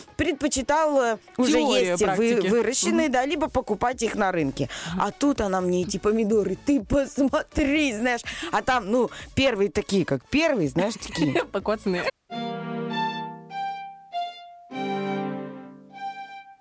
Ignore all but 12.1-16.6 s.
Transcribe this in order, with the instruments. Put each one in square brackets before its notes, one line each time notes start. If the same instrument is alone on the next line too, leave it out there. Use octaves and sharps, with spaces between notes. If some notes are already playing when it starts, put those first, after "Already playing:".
[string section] E3 G3 A#3 F5
A5
G5
F5
D3 G3 C4 G5
G5